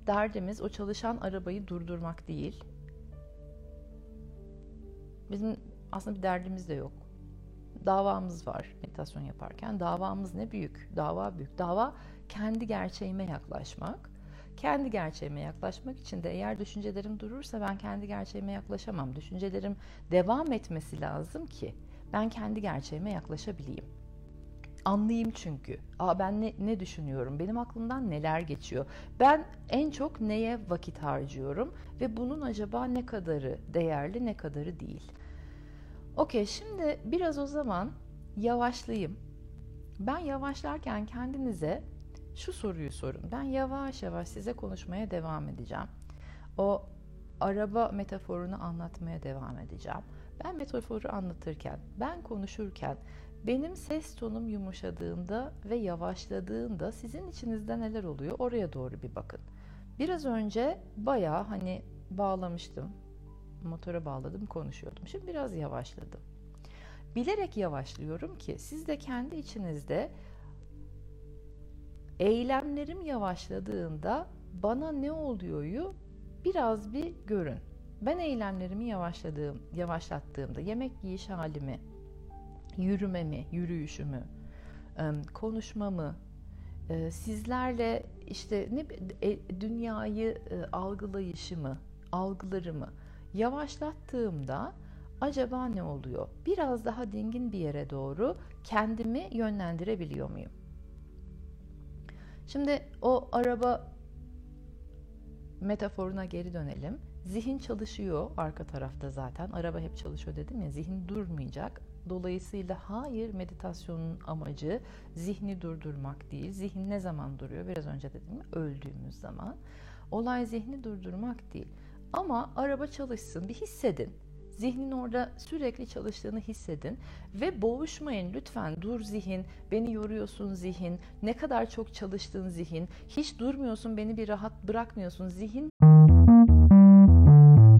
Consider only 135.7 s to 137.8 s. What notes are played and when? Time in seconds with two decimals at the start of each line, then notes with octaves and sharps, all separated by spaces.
135.82 D#3
136.08 E2
136.28 A#3
136.48 D#2
136.71 G3
137.07 E2
137.25 D3
137.56 A2